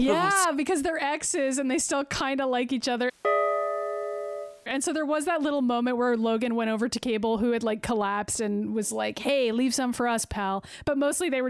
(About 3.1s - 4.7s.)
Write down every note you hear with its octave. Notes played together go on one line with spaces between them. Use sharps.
G#4 D5 E5